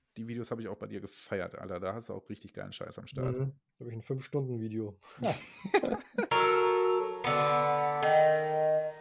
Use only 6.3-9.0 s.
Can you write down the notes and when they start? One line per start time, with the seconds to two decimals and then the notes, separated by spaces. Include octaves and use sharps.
6.31 F#3 A4 A#4
7.24 D3 B3
8.03 D#3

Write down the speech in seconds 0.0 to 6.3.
Die Videos habe ich auch bei dir gefeiert, Alter. Da hast du auch richtig geilen Scheiß am Start. Mhm. Da habe ich ein 5-Stunden-Video.